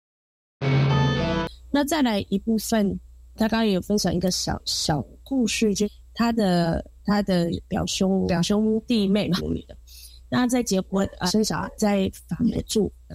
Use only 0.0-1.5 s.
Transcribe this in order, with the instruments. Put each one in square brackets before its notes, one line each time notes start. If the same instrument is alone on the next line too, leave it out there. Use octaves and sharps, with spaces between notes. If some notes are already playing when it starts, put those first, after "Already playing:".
[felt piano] E1 C4 C#7 [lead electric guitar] F2 G#2 [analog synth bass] C#3
[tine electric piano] D#2 F#3 [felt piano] B3 A5 D#6 [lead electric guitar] A4
[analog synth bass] F1 [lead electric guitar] E3 [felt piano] B4 E5